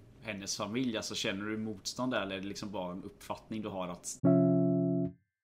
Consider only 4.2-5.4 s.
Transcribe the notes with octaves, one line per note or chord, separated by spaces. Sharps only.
C3 F3 C#4 F4 E5